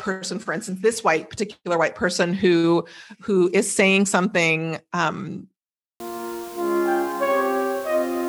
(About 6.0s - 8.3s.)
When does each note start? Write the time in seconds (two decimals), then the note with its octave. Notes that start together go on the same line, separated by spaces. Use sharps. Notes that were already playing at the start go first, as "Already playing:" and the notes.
Already playing: A#3 F4
6.53 G#3 C#4 F4
6.86 G5
7.19 C4 G4 C#5
7.85 C4 F4 D#5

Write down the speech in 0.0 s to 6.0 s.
person for instance this white particular white person who who is saying something um